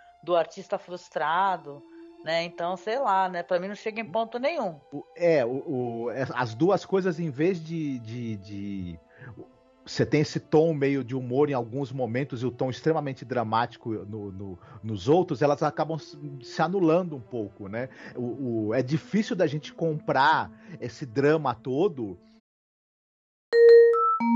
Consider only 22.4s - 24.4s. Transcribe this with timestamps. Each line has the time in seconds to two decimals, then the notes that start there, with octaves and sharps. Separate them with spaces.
23.53 A#4
23.69 A#4
23.93 E6
24.20 A#3